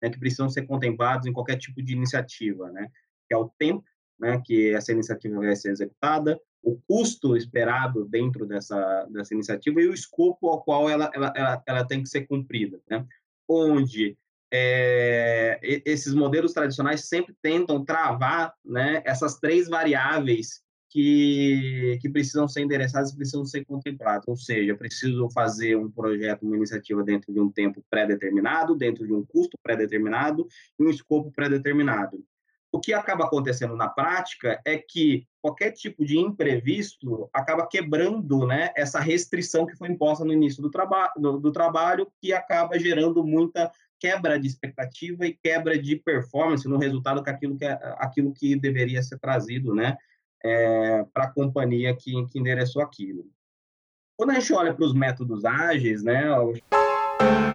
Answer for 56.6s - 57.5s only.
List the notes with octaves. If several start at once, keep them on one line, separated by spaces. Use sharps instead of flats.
G#4 C#5 G#5 A5 C6 E6
D2 G#3 A3 C5 G5 E6